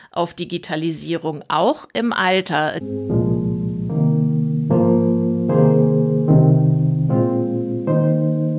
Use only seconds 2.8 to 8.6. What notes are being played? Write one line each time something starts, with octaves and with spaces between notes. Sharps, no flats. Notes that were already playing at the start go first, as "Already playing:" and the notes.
Already playing: G#2 G#3 C4 G#4
C2 A#2 F3 G#3
C3 D#3 A#3
G#2 F3 A#3 F4 C5
C3 D#3 A#3 G#4 C5
C2 C3 D#3 C4
A#2 G#3 C4 F4
D#3 A#3 D#4 C5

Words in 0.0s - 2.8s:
auf Digitalisierung, auch im Alter.